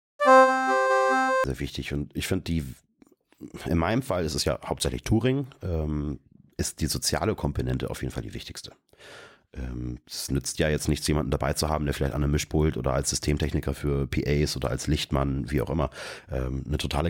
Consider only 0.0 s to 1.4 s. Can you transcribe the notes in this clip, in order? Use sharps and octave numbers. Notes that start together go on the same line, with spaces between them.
D5
C4 C5
C4
G4
G4
C4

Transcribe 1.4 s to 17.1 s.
sehr wichtig. Und ich finde die, in meinem Fall ist es ja hauptsächlich Touring. Ähm, ist die soziale Komponente auf jeden Fall die wichtigste. Ähm, es nützt ja jetzt nichts, jemanden dabei zu haben, der vielleicht an einem Mischpult oder als Systemtechniker für PAs oder als Lichtmann, wie auch immer, ähm, eine totale